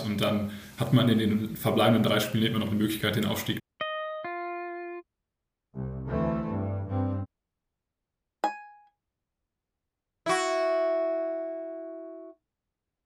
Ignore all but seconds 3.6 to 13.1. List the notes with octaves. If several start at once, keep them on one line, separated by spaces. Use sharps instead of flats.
D#5
F4
C2
D2 E3 A3 C4
G2
G2 C4
G#5
E4 F#4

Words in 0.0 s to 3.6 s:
Und dann hat man in den verbleibenden drei Spielen immer noch die Möglichkeit, den Aufstieg